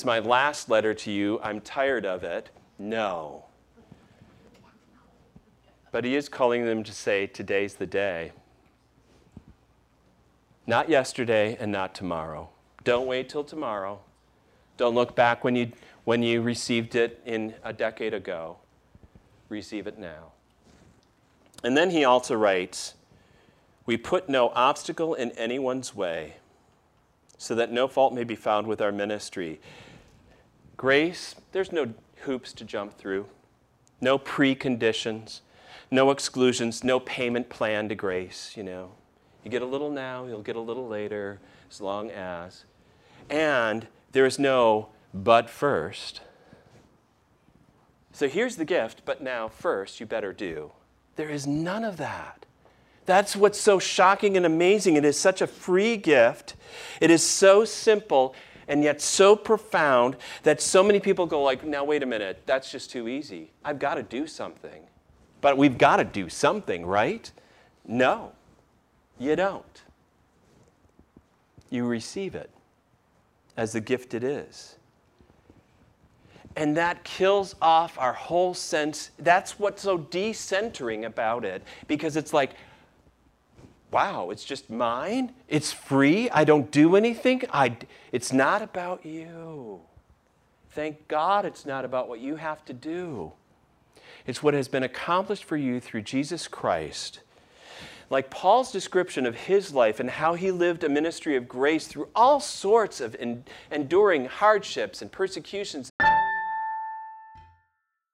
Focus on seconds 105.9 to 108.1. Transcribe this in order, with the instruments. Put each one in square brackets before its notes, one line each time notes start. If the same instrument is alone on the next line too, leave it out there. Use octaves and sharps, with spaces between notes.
[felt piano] A5 A6